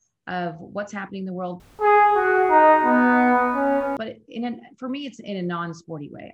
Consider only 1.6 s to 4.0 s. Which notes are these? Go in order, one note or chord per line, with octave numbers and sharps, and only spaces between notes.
G#4
F#4
D#4
B3
C#4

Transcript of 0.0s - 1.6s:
of what's happening in the world.